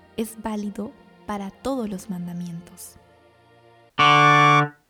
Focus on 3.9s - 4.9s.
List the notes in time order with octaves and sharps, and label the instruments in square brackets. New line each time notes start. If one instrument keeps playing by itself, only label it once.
[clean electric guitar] D3 [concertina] C#6 D6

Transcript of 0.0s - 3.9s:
es válido para todos los mandamientos.